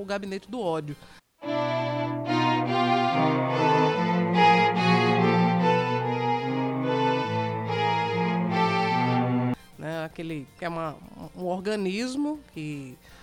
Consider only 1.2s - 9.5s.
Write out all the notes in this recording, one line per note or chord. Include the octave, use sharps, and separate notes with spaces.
B2 D4 E4
B2 D#4 F4
F4 G4
C3 D#3
A4 B4
A2 F3
G#4 A#4
A#2 F3 F#4 G#4
G4 A4
B2 A4 B4
G#4 A#4
C3 D#3
A4 B4
A2 E3
G#4 A#4
A2 F3
G4 A4
B2